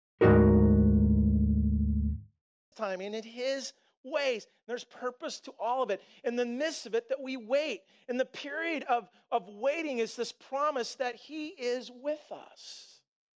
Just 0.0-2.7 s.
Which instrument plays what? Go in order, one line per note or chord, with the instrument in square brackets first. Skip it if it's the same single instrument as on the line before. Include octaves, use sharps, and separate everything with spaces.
[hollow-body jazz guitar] D2 G#2 C3 D#4 F#4 A#4